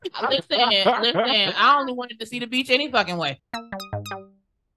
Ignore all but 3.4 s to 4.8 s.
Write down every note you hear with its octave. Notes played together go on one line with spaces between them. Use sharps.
A#3 E6
G3
D#6
G#2
D#6
G3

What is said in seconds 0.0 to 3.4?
listen. I only wanted to see the beach any fucking way.